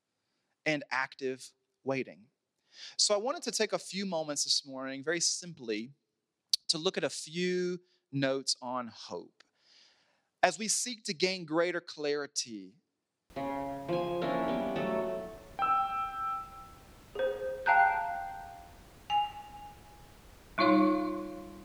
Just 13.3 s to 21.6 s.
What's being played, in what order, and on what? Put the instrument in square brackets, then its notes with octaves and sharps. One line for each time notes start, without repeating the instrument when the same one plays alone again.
[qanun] C#3
F3 G#5
A#3 C#4 D4 E4
G3 B3
F#3 A3 A4
[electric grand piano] G5 E6
[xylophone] G#4 C5
F5 G5 A5 A#5 F#6 G6
[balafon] G#5
G3 D#4 F4 C#5 F5 C6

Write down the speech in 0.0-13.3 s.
and active waiting. So I wanted to take a few moments this morning, very simply, to look at a few notes on hope. As we seek to gain greater clarity